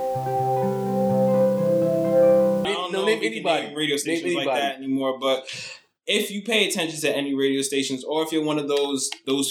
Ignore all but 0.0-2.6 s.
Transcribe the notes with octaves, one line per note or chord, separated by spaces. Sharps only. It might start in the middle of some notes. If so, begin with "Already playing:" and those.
Already playing: C4 G4
C3
G4
C3
B4
G3 A4
C4
C3
C5
D4 B4
E3 C5
E3 E5
G3 C5
D5
D4
B4